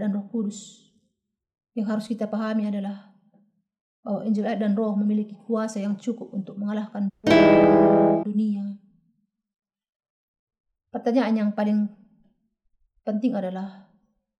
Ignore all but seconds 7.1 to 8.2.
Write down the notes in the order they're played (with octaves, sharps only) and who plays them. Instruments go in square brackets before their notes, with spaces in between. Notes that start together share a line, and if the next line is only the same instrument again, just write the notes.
[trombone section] E3 G3 G#3 [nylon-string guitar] D#4 E4